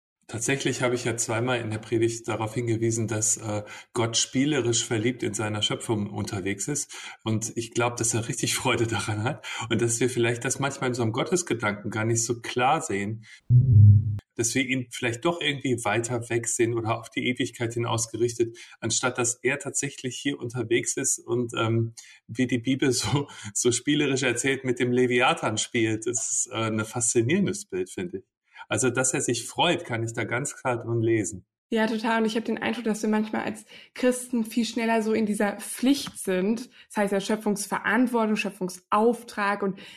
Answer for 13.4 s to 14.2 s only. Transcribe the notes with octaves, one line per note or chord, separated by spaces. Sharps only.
B2
C3
G#2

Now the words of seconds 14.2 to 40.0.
dass wir ihn vielleicht doch irgendwie weiter weg sehen oder auf die Ewigkeit hin ausgerichtet, anstatt dass er tatsächlich hier unterwegs ist und ähm, wie die Bibel so, so spielerisch erzählt mit dem Leviathan spielt. Das ist äh, ein faszinierendes Bild, finde ich. Also, dass er sich freut, kann ich da ganz klar drin lesen. Ja, total. Und ich habe den Eindruck, dass wir manchmal als Christen viel schneller so in dieser Pflicht sind. Das heißt ja Schöpfungsverantwortung, Schöpfungsauftrag und